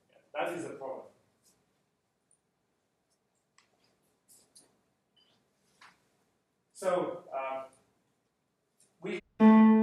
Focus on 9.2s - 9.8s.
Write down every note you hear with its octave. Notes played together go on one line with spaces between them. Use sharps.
A3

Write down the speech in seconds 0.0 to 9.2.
That is a problem. So um, we